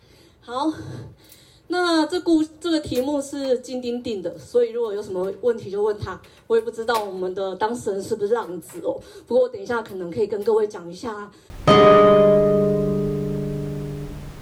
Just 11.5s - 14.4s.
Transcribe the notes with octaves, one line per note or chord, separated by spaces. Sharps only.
D3 G3 G#3 D#5